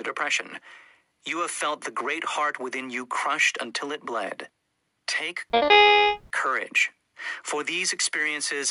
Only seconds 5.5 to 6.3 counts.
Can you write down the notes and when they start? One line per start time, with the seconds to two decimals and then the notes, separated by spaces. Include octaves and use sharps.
5.53 A#3
5.62 D4
5.70 G#4